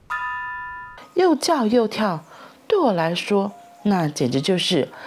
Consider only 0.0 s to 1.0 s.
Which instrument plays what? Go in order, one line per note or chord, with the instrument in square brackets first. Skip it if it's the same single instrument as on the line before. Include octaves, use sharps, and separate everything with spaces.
[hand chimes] B5 D#6 F6 A6